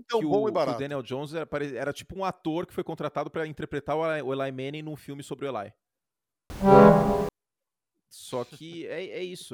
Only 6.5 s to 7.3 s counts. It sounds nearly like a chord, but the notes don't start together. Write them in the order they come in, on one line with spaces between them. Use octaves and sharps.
G3 C#3 E3 G#3